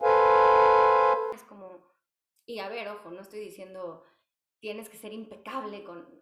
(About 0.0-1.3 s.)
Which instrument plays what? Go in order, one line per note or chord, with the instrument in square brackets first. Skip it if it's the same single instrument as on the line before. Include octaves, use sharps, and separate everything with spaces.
[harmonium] A4 B4 C5 F5 G#5